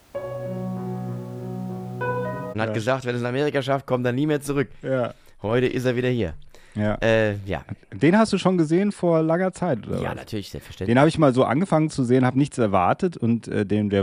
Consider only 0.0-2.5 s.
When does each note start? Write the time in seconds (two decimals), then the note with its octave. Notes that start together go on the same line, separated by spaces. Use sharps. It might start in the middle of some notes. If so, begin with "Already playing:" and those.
0.14 B2 C#5
0.46 F#3
0.77 B2
1.08 B2
1.39 F#3
1.69 B2
2.01 F#2 B4
2.25 D#5
2.32 C#3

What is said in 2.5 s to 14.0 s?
Und hat ja. gesagt, wenn es in Amerika schafft, kommt er nie mehr zurück. Ja. Heute ist er wieder hier. ja. Äh, ja. Den hast du schon gesehen vor langer Zeit, oder Ja, was? natürlich, selbstverständlich. Den habe ich mal so angefangen zu sehen, habe nichts erwartet und äh, den, der